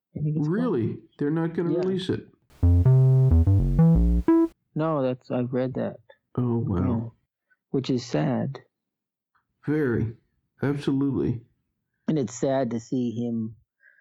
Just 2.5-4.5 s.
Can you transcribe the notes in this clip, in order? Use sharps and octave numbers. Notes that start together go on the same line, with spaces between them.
F2
C3
E2
G2
F#1
E3
A#1
E4